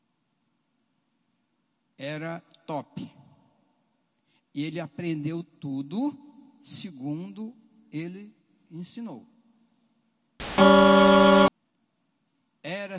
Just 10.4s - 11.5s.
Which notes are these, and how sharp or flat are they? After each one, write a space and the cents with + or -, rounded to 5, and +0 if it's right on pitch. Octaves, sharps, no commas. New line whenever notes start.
G3 +0 C#4 +25 C#6 +0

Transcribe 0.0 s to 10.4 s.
Era top. E ele aprendeu tudo segundo ele ensinou.